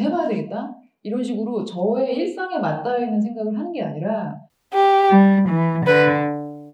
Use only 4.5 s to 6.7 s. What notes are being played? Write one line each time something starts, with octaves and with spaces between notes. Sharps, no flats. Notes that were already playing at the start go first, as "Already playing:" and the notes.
G4
G3
E3
D3 B4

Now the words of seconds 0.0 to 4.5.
해봐야 되겠다. 이런 식으로 저의 일상에 맞닿아 있는 생각을 하는 게 아니라